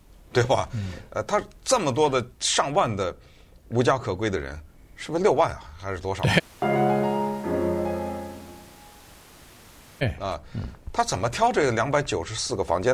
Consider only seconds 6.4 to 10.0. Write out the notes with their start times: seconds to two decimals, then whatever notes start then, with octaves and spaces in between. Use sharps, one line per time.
6.62 C#3 F3 G#3 C#4 F5
6.76 F#5
6.90 G#5
7.03 A#5
7.44 F2 F3 G#3 C#4
7.85 G#5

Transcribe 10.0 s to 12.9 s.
啊，他怎么挑这个两百九十四个房间？